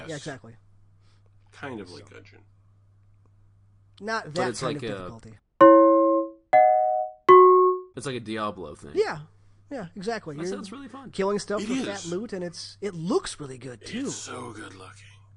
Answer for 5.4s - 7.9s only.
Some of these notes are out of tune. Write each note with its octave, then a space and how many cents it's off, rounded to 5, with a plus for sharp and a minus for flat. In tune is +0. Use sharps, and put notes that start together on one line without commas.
E4 +0 C#5 -15 C6 +25
D#5 +0 F#5 +0
F#4 -5 C#6 -25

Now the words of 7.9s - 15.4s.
it's like a Diablo thing. Yeah, yeah, exactly. that You're sounds really fun. killing stuff It for fat loot, and it's it looks really good too. It's so good looking.